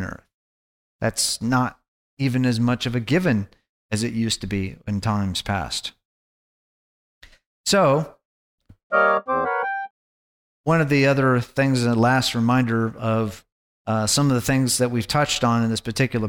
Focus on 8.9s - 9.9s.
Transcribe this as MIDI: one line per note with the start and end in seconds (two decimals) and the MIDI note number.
8.93 9.17 55
8.93 9.17 58
8.93 9.17 73
8.93 9.17 75
8.93 9.17 86
8.93 9.17 89
9.28 9.44 40
9.28 9.44 60
9.28 9.44 72
9.28 9.44 86
9.44 9.62 70
9.44 9.62 71
9.44 9.62 73
9.44 9.62 78
9.44 9.62 83
9.63 9.85 79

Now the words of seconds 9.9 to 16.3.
one of the other things, a last reminder of uh, some of the things that we've touched on in this particular